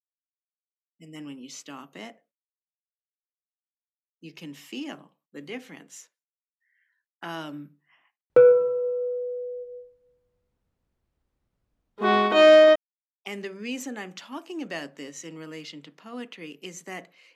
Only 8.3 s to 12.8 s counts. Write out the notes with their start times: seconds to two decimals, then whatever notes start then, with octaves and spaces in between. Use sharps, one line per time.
8.36 B4
11.99 G#3 F#4
12.33 D#4 D#5